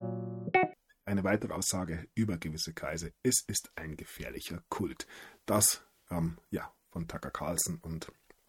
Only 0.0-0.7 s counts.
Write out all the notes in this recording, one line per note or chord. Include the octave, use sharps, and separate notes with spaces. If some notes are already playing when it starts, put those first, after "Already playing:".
Already playing: A#2 F#3
F#4